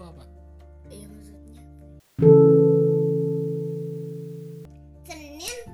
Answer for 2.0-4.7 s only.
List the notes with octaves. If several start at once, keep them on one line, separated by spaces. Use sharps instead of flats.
C#3 E3 A4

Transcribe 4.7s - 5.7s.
Senin,